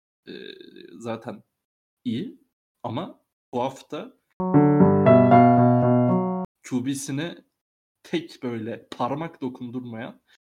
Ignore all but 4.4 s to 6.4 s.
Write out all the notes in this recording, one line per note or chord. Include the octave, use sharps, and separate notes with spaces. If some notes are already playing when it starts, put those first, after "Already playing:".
Already playing: F#3
D3
G2
B2 E5
B2 F5
B2
B2
F#3